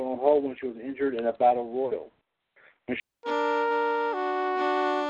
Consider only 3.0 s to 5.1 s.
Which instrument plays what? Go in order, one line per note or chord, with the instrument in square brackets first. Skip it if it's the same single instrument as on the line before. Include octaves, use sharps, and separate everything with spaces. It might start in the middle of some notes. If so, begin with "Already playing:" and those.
[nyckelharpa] D4 [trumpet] A#4
[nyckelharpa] D4
[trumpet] F#4
[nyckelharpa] D4